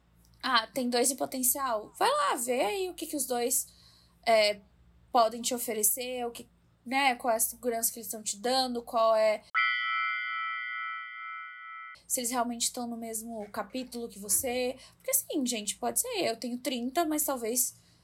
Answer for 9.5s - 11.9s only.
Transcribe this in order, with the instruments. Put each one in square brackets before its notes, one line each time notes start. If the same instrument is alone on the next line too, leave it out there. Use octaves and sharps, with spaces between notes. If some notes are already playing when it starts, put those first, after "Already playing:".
[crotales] E6 F#6 B6 C7 D7 G7